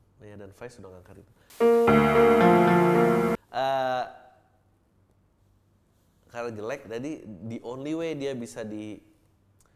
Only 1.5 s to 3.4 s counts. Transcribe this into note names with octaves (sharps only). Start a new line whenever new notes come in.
A#3
D2
A#3
F3
F3
A#3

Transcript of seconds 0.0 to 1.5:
ya dan Vice sudah ngangkat itu.